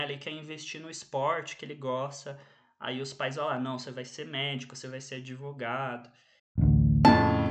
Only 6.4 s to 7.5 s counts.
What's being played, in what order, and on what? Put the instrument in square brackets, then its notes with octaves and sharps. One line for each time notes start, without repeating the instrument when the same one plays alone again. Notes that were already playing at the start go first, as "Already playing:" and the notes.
[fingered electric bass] A1 D2
[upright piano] F2 A2 C#3 [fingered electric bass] C4 [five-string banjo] A5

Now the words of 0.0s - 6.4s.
Ele quer investir no esporte que ele gosta. Aí os pais vão lá, não, você vai ser médico, você vai ser advogado